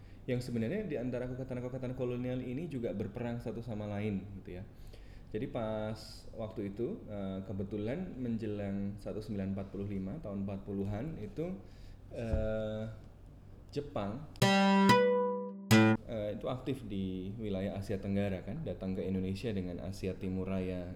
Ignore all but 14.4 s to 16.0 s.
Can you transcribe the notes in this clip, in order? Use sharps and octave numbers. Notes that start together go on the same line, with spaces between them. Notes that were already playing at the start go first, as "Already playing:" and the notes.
G3
B4
A2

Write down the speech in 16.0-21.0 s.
eh, itu aktif di wilayah Asia Tenggara kan, datang ke Indonesia dengan Asia Timur Raya